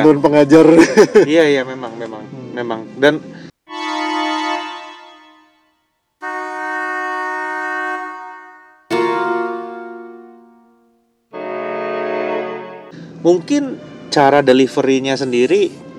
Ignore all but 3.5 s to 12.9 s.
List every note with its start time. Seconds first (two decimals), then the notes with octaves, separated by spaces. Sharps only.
3.69 D#4 F4 A5 B5 C#6
6.22 D#4 F#4
8.91 A#3 F4 F#4
11.34 C#3 F#3 A3 D#4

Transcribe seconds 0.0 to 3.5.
teman-teman pengajar iya iya memang memang Hmm. memang dan